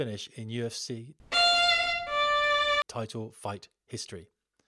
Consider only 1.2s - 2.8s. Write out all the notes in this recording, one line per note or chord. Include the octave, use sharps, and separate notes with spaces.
F5
D5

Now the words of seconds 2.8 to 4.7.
title fight history.